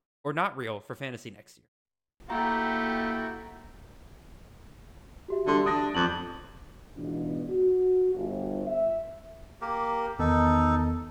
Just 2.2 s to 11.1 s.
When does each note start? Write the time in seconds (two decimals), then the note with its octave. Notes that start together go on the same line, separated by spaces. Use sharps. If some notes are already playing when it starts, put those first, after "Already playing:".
2.30 A3 A#3 E4 F#4 G4 G5 A#5
5.28 F#4 G4 E5
5.47 D3 G3 C6
5.66 D4 D#6 A#6
5.95 F2 A5 D6 F#7
6.97 C#2 G#2 B2 E3 B3 D4
7.49 F#4
8.14 G1
8.66 E5
9.61 A#3 G4 A#4
10.19 E2 D#3 B3 D#4 A4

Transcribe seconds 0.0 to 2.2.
or not real for fantasy next year?